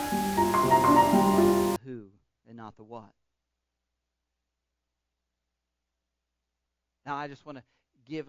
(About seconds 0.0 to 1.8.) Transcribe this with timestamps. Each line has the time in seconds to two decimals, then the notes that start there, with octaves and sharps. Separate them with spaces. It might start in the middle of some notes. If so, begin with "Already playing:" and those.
Already playing: D4 G#5
0.12 G3
0.37 F4 A#5
0.54 C6
0.63 C3
0.71 A#5
0.84 D4 C6
0.96 A#5
1.13 G3
1.38 F4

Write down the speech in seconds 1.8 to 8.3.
who and not the what. Now, I just want to give